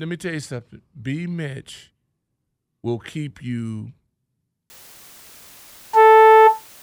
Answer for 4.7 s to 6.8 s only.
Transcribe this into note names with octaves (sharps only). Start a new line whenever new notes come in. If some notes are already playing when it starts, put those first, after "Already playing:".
A4